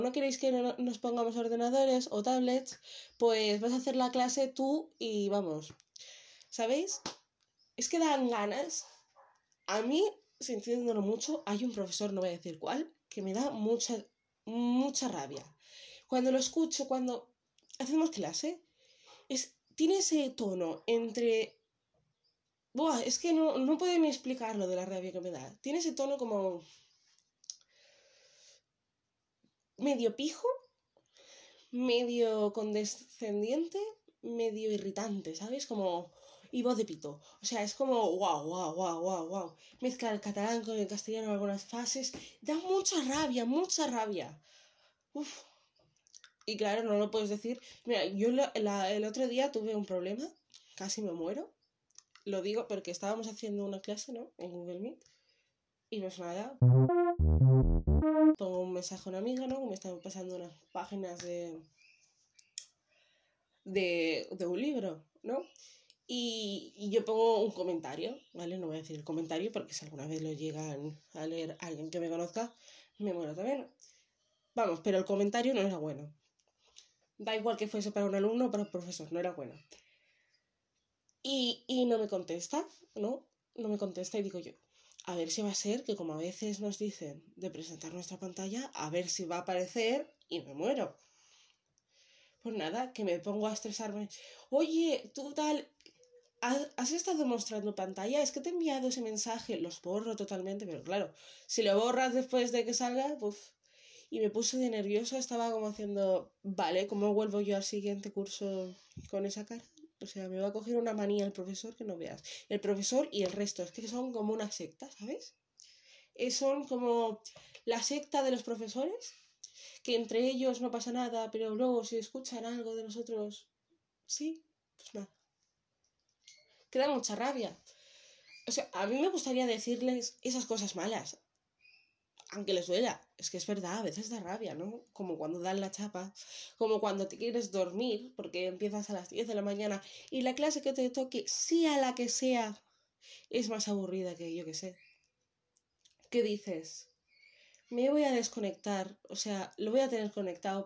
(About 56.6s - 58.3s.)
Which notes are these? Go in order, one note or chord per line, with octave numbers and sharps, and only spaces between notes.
B2
C3
F4
D#2
C3
E1
D2
D#4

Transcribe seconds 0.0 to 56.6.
no queréis que nos pongamos ordenadores o tablets, pues vas a hacer la clase tú y vamos. ¿Sabéis? Es que dan ganas. A mí, sintiéndolo mucho, hay un profesor, no voy a decir cuál, que me da mucha, mucha rabia. Cuando lo escucho, cuando hacemos clase, es tiene ese tono entre... Buah, es que no, no puedo ni explicarlo de la rabia que me da. Tiene ese tono como... medio pijo, medio condescendiente, medio irritante, ¿sabes? Como... y voz de pito. O sea, es como wow, wow, wow, wow, wow. Mezcla el catalán con el castellano en algunas fases. Da mucha rabia, mucha rabia. Uf, y claro, no lo puedes decir. Mira, yo el otro día tuve un problema, casi me muero. Lo digo porque estábamos haciendo una clase, ¿no? En Google Meet. Y pues nada,